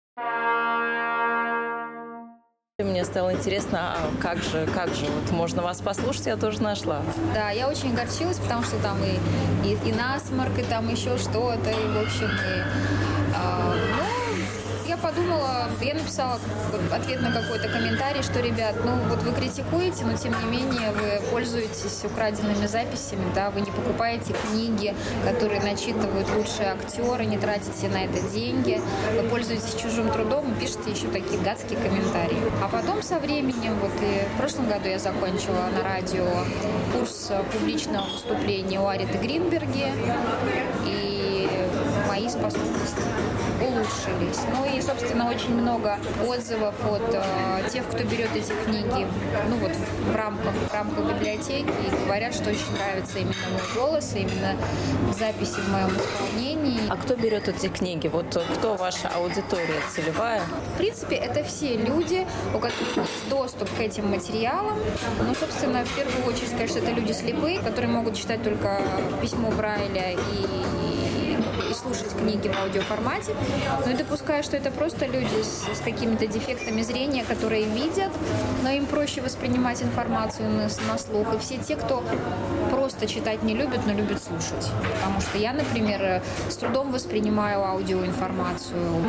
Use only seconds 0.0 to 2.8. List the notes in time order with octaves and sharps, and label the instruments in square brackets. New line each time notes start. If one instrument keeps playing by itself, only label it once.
[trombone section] D#2 A#3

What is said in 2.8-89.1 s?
Мне стало интересно, а как же, как же, вот можно вас послушать, я тоже нашла. Да, я очень огорчилась, потому что там и, и, и насморк, и там еще что-то, и, в общем, и, а, ну, я подумала, я написала ответ на какой-то комментарий, что, ребят, ну вот вы критикуете, но тем не менее вы пользуетесь украденными записями, да, вы не покупаете книги, которые начитывают лучшие актеры, не тратите на это деньги, вы пользуетесь чужим трудом и пишете еще такие гадские комментарии. А потом со временем, вот и в прошлом году я закончила на радио курс публичного выступления у Ариты Гринберги, и мои способности улучшились. Ну и, собственно, очень много отзывов от э, тех, кто берет эти книги ну вот в рамках, в рамках библиотеки и говорят, что очень нравится именно мой голос, именно записи в моем исполнении. А кто берет эти книги? Вот кто ваша аудитория целевая? В принципе, это все люди, у которых есть доступ к этим материалам. Ну, собственно, в первую очередь, конечно, это люди слепые, которые могут читать только письмо Брайля и, и слушать книги в аудиоформате. Но я допускаю, что это просто люди с, с какими-то дефектами зрения, которые видят, но им проще воспринимать информацию на, на слух. И все те, кто просто читать не любит, но любит слушать. Потому что я, например, с трудом воспринимаю аудиоинформацию.